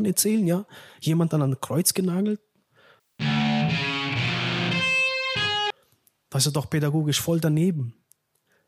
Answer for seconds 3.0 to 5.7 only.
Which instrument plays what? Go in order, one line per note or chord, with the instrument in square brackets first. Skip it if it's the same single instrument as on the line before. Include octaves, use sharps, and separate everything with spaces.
[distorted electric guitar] D2
C#3
B2 F3
C5
G#4